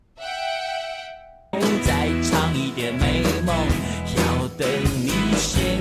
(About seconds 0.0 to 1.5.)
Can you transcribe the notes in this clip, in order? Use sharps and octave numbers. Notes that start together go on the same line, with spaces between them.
E5 F#5 G5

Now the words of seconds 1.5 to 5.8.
再尝一点美梦。等你先